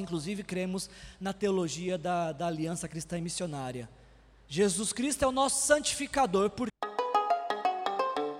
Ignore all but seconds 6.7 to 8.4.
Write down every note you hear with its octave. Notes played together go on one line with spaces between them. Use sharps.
G#3
B4
G#4
F5
G#3
F#4
G3
C5
D3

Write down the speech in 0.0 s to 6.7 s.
inclusive, cremos na teologia da, da aliança cristã e missionária. Jesus Cristo é o nosso santificador, por